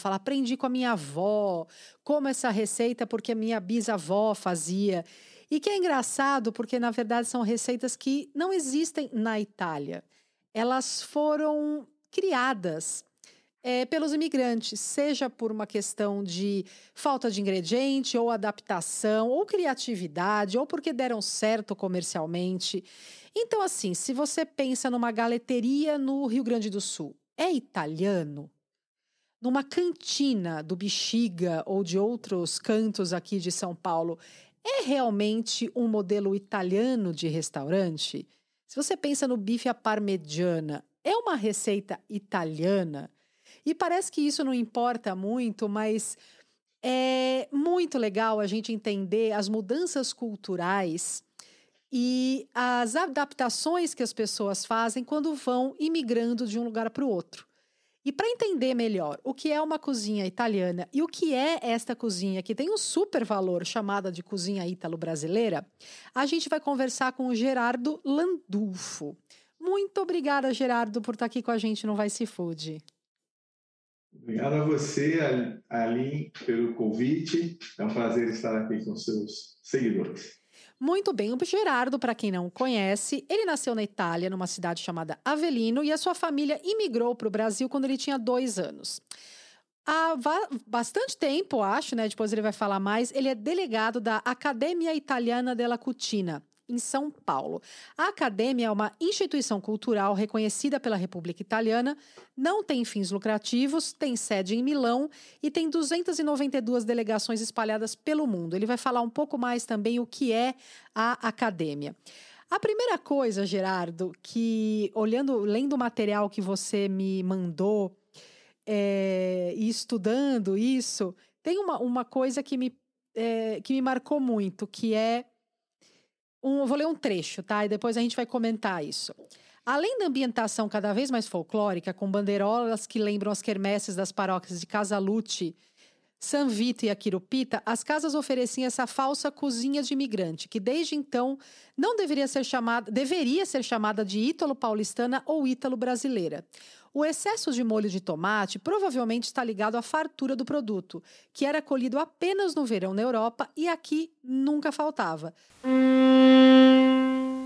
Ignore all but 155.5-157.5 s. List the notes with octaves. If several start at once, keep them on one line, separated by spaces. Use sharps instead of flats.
C4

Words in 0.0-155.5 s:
fala, aprendi com a minha avó, como essa receita porque a minha bisavó fazia. E que é engraçado porque, na verdade, são receitas que não existem na Itália. Elas foram criadas é, pelos imigrantes, seja por uma questão de falta de ingrediente, ou adaptação, ou criatividade, ou porque deram certo comercialmente. Então, assim, se você pensa numa galeteria no Rio Grande do Sul, é italiano? Numa cantina do Bexiga ou de outros cantos aqui de São Paulo, é realmente um modelo italiano de restaurante? Se você pensa no bife à parmegiana, é uma receita italiana? E parece que isso não importa muito, mas é muito legal a gente entender as mudanças culturais e as adaptações que as pessoas fazem quando vão imigrando de um lugar para o outro. E para entender melhor o que é uma cozinha italiana e o que é esta cozinha que tem um super valor chamada de cozinha ítalo-brasileira, a gente vai conversar com o Gerardo Landulfo. Muito obrigada, Gerardo, por estar aqui com a gente no Vice Food. Obrigado a você, Aline, pelo convite. É um prazer estar aqui com seus seguidores. Muito bem, o Gerardo, para quem não conhece, ele nasceu na Itália, numa cidade chamada Avellino, e a sua família imigrou para o Brasil quando ele tinha dois anos. Há bastante tempo, acho, né? Depois ele vai falar mais. Ele é delegado da Academia Italiana della Cucina, em São Paulo. A academia é uma instituição cultural reconhecida pela República Italiana, não tem fins lucrativos, tem sede em Milão e tem 292 delegações espalhadas pelo mundo. Ele vai falar um pouco mais também o que é a academia. A primeira coisa, Gerardo, que olhando, lendo o material que você me mandou é, e estudando isso, tem uma, uma coisa que me, é, que me marcou muito, que é um, vou ler um trecho, tá? E depois a gente vai comentar isso. Além da ambientação cada vez mais folclórica, com bandeirolas que lembram as quermesses das paróquias de Casalute, San Vito e Aquirupita, as casas ofereciam essa falsa cozinha de imigrante, que desde então não deveria ser chamada, deveria ser chamada de ítalo-paulistana ou ítalo-brasileira. O excesso de molho de tomate provavelmente está ligado à fartura do produto, que era colhido apenas no verão na Europa e aqui nunca faltava,